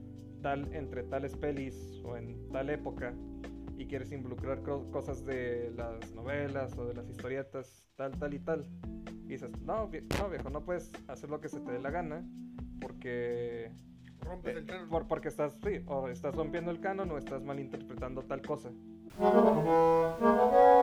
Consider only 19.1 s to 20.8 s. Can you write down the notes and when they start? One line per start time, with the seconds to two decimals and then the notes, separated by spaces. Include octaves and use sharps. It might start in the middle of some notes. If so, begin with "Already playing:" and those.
19.18 F#3 G#3
19.32 G#3 A#3
19.42 G3 A3
19.52 D#3
19.61 E3
20.19 G#3 A#3
20.34 A3 B3
20.48 B3 C#4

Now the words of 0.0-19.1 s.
tal, entre tales pelis o en tal época, y quieres involucrar co- cosas de las novelas o de las historietas, tal, tal y tal. Y dices, no, vie- no viejo, no puedes hacer lo que se te dé la gana porque Rompes eh, el canon. por- porque estás sí, o estás rompiendo el canon o estás malinterpretando tal cosa.